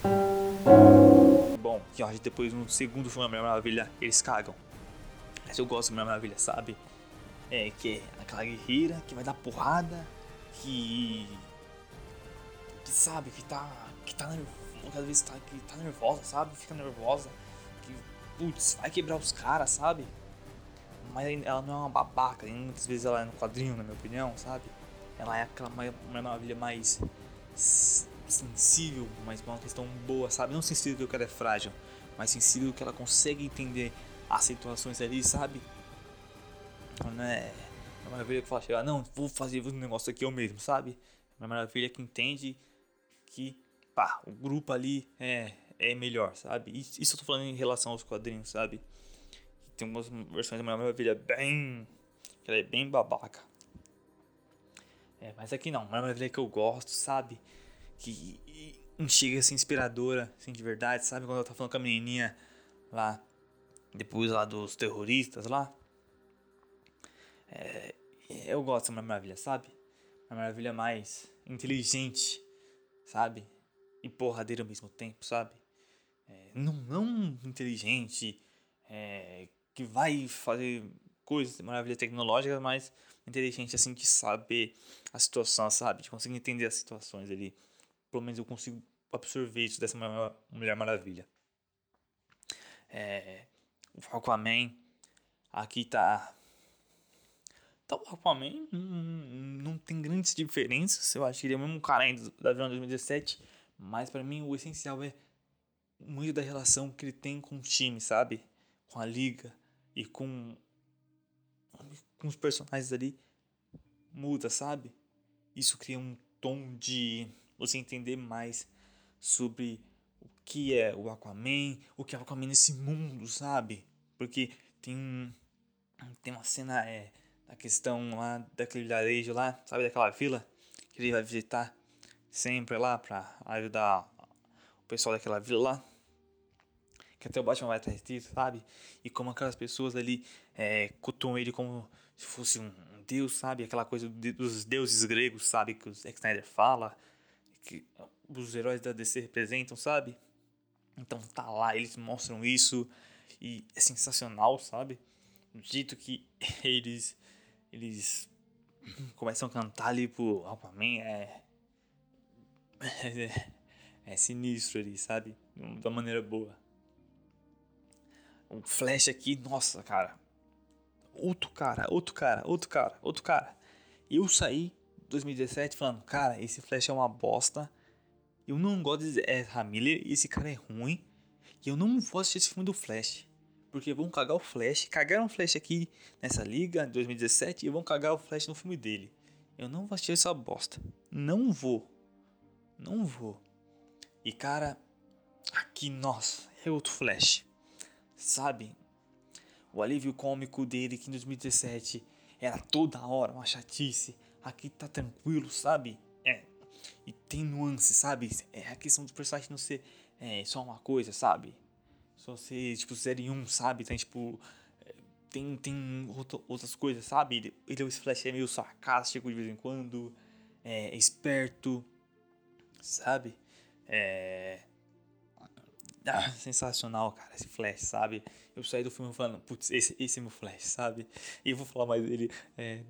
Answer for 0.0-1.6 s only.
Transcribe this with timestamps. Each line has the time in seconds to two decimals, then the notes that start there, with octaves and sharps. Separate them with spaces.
0.04 G3
0.66 E2 G#2 F3 B3 C#4 A5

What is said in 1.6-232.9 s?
bom, que eu acho que depois no segundo filme da Mulher Maravilha eles cagam. Mas eu gosto da Mulher Maravilha, sabe? É, que é aquela guerreira que vai dar porrada, que. que sabe, que tá. que tá às vezes tá, que tá nervosa, sabe? Fica nervosa, que putz, vai quebrar os caras, sabe? Mas ela não é uma babaca, muitas vezes ela é no quadrinho, na minha opinião, sabe? Ela é aquela Mulher Maravilha mais sensível, mas uma questão boa, sabe? Não sensível que ela é frágil, mas sensível que ela consegue entender as situações ali, sabe? É uma maravilha que fala, ah, não, vou fazer um negócio aqui eu mesmo, sabe? Uma maravilha que entende que, pá, o grupo ali é, é melhor, sabe? Isso eu tô falando em relação aos quadrinhos, sabe? Tem umas versões da Maravilha bem. que ela é bem babaca. É, mas aqui não, uma Maravilha que eu gosto, sabe? Que chega assim inspiradora, assim, de verdade, sabe? Quando ela tá falando com a menininha lá, depois lá dos terroristas lá. É, eu gosto da Mulher Maravilha, sabe? Uma Maravilha mais inteligente, sabe? E porradeira ao mesmo tempo, sabe? É, não, não inteligente, é, que vai fazer coisas, maravilha tecnológica, mas inteligente assim de saber a situação, sabe? De conseguir entender as situações ali pelo menos eu consigo absorver isso dessa Mulher Maravilha. É, o Aquaman aqui tá. Então, o Aquaman não, não tem grandes diferenças. Eu acho que ele é o mesmo cara ainda da Vilã 2017. Mas para mim o essencial é muito da relação que ele tem com o time, sabe? Com a liga e com, com os personagens ali. Muda, sabe? Isso cria um tom de você entender mais sobre o que é o Aquaman, o que é o Aquaman nesse mundo, sabe? Porque tem tem uma cena é, a questão lá daquele vilarejo lá, sabe daquela vila que ele vai visitar sempre lá pra ajudar o pessoal daquela vila lá. Que até o Batman vai estar disso, sabe? E como aquelas pessoas ali é, ele como se fosse um, um deus, sabe? Aquela coisa dos deuses gregos, sabe? Que o Snyder fala, que os heróis da DC representam, sabe? Então tá lá, eles mostram isso e é sensacional, sabe? Dito que eles eles começam a cantar ali pro Aquaman é, é é sinistro ali, sabe? Da maneira boa. O Flash aqui, nossa, cara. Outro cara, outro cara, outro cara, outro cara. Eu saí 2017 falando, cara, esse Flash é uma bosta. Eu não gosto de Ezra Miller, esse cara é ruim. E eu não vou assistir esse filme do Flash. Porque vão cagar o Flash. Cagaram o Flash aqui nessa liga em 2017 e vão cagar o Flash no filme dele. Eu não vou assistir essa bosta. Não vou. Não vou. E cara, aqui, nossa, é outro Flash. Sabe? O alívio cômico dele que em 2017 era toda hora uma chatice. Aqui tá tranquilo, sabe? É. E tem nuance, sabe? É a questão do personagem não ser é, só uma coisa, sabe? Só ser, tipo, série 1, sabe? Tem, tipo. É, tem, tem outras coisas, sabe? Ele, ele esse Flash é meio sarcástico de vez em quando. É, esperto, sabe? É. Ah, sensacional, cara, esse Flash, sabe? Eu saí do filme falando, putz, esse, esse é meu Flash, sabe? E vou falar mais dele é,